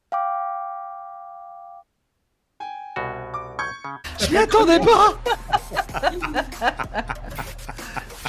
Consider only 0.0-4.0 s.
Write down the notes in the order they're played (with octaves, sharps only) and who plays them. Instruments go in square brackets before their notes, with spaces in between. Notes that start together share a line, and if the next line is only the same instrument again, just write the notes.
[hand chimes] F5 G5 D6
[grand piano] G5 G#5
[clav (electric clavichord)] C2 B2 F#4
[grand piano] D6
C#6 G6 G#6
[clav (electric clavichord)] C#3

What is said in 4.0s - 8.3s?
Je m'y attendais pas Je